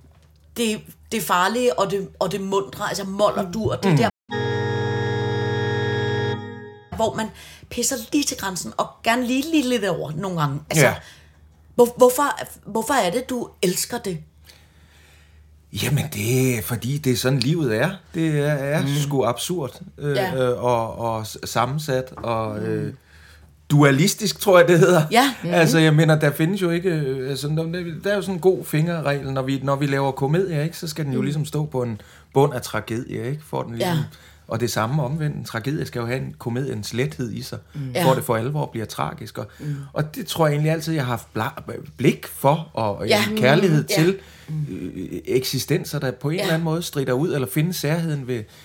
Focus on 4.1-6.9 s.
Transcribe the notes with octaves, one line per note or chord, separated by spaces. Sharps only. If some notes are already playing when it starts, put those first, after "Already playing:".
G#2 B2 G#4 A#4 G#6 A#6